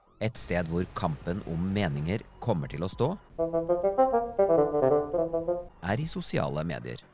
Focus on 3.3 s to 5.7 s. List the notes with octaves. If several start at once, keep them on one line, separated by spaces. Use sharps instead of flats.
E3
E3
F3
G3
C4
A#3
G3
E3
D3
D3
C3
D3
F3
E3
E3
F3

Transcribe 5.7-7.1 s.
er i sosiale medier.